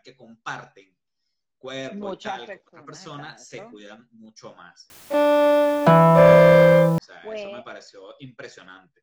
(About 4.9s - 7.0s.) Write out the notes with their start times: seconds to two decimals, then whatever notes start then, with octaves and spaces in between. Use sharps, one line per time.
5.12 D4
5.86 E3
6.16 C5 D5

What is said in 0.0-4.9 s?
que comparten cuerpo y tal otra persona, se cuidan mucho más.